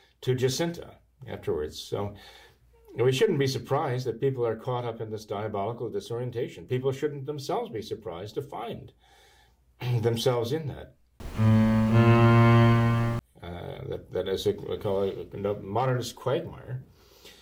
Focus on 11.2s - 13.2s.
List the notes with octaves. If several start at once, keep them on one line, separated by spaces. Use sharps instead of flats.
A2
A#2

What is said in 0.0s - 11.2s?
to Jacinta afterwards. So we shouldn't be surprised that people are caught up in this diabolical disorientation. People shouldn't themselves be surprised to find themselves in that.